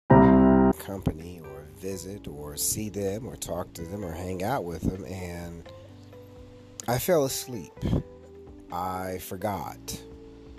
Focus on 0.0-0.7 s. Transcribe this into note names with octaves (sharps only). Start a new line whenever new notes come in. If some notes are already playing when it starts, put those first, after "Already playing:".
C2 C3 G3 C4 E4 G5 A#5